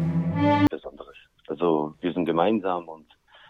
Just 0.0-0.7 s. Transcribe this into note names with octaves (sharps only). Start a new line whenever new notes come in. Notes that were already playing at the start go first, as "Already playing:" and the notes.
Already playing: F2 E3
G#2 D4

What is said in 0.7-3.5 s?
Besonderes. Also wir sind gemeinsam und